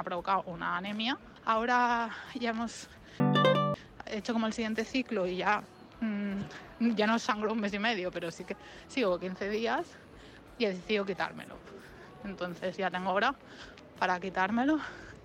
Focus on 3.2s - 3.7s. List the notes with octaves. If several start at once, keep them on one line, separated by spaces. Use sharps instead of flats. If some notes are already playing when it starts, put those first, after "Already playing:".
Already playing: D3 G3 B3
D5
C5
D5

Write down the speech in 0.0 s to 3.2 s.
ha provocado una anemia. Ahora ya hemos